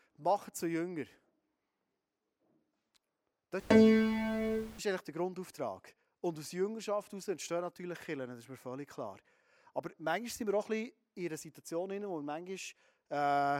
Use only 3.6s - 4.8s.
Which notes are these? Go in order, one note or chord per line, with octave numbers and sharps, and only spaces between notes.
A3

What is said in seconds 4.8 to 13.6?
ist eigentlich der Grundauftrag. Und aus Jüngerschaft heraus entstehen natürlich Kirchen, das ist mir völlig klar. Aber manchmal sind wir auch ein bisschen in einer Situation, wo wir manchmal